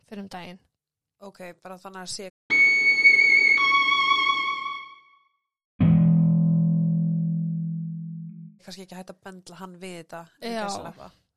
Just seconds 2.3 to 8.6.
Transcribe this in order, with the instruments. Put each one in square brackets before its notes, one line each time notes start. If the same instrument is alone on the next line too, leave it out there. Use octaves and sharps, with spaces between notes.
[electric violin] C#7
C#6
[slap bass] E3 G#3 B3